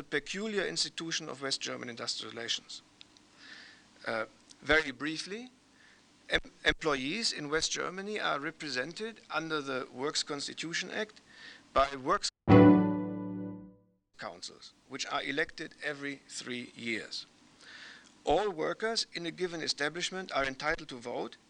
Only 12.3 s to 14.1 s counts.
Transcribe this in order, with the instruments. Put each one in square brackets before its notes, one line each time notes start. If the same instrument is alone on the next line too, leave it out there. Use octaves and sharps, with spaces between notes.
[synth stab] A1 A2 F#3 D4 B4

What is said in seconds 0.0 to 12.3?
peculiar institution of West German industrial relations. Uh, very briefly, em employees in West Germany are represented under the Works Constitution Act by works